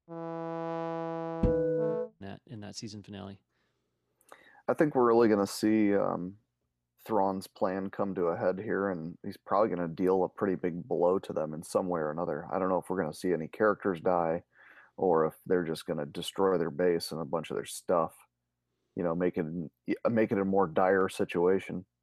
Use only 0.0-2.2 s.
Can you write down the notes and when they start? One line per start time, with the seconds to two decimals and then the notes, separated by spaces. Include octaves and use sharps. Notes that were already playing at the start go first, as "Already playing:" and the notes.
0.10 E3
1.43 D#3 B4
1.78 A3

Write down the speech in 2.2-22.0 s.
that in that season finale? I think we're really going to see um, Thrawn's plan come to a head here, and he's probably going to deal a pretty big blow to them in some way or another. I don't know if we're going to see any characters die, or if they're just going to destroy their base and a bunch of their stuff. You know, make it make it a more dire situation,